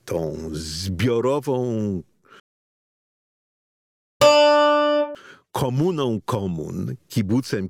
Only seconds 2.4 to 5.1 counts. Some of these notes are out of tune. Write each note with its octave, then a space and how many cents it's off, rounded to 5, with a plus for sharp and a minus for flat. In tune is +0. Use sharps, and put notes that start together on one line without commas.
D4 +10